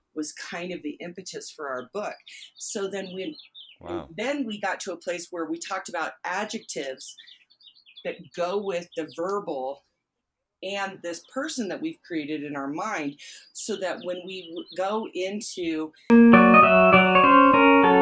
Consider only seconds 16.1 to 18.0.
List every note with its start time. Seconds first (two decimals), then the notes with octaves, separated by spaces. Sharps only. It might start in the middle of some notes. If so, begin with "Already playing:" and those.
Already playing: A#3
16.33 F#3 D5
16.54 D#5
16.62 F#3 E5
16.93 F#3 D5
17.15 C#5
17.23 C#4 C5
17.54 C#4 A#4
17.84 F#3 A4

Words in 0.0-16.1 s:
was kind of the impetus for our book. So then we wow. then we got to a place where we talked about adjectives that go with the verbal and this person that we've created in our mind so that when we go into